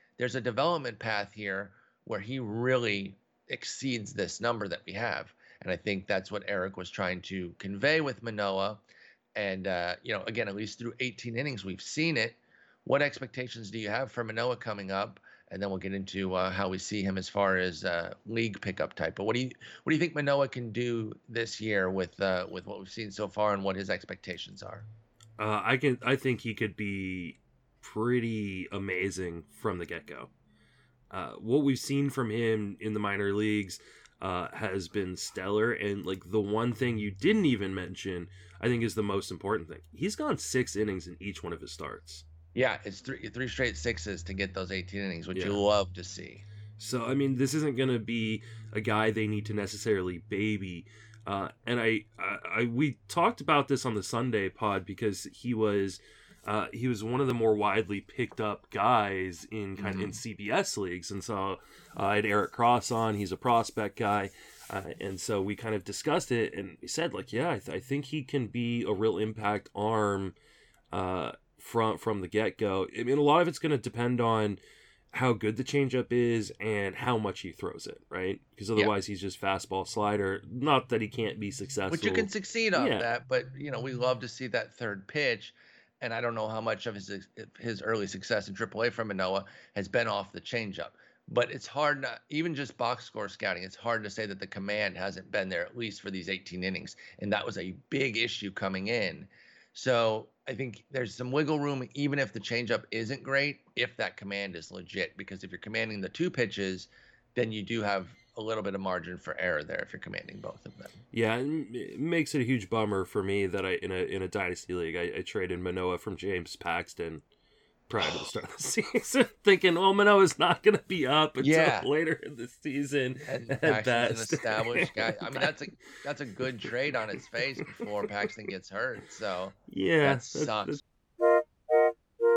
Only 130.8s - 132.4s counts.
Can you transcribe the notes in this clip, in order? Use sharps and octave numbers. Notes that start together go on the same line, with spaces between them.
F4 A#4 D#5
F4 A#4 D#5 F#5
F4 A#4